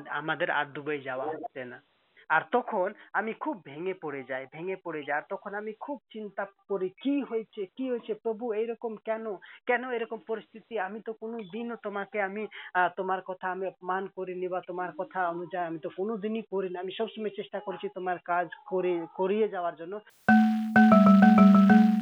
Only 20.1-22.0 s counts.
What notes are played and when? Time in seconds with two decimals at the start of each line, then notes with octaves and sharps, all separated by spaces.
20.29 A3
20.76 A3
20.92 G3
21.06 G3
21.22 A3
21.38 G3
21.54 G3
21.69 A3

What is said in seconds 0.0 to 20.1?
আমাদের আর দুবাই যাওয়া হচ্ছে না। আর তখন আমি খুব ভেঙে পড়ে যাই, ভেঙে পড়ে যাই। আর তখন আমি খুব চিন্তা করি, কি হয়েছে কি হয়েছে, প্রভু এইরকম কেন? কেন এরকম পরিস্থিতি? আমি তো কোনো দিনও তোমাকে আমি তোমার কথা আমি অপমান করিনি বা তোমার কথা অনুযায়ী আমি তো কোনো দিনই করিনি। আমি সবসময় চেষ্টা করেছি তোমার কাজ করে, করিয়ে যাওয়ার জন্য।